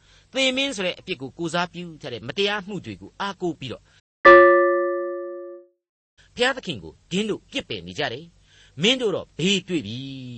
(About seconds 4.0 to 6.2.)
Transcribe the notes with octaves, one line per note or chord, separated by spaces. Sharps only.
F4 C#5 D6 A6 B6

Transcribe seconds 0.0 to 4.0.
သင်မင်းဆိုတဲ့အပြစ်ကိုကိုစားပြုထားတဲ့မတရားမှုတွေကိုအားကိုးပြီးတော့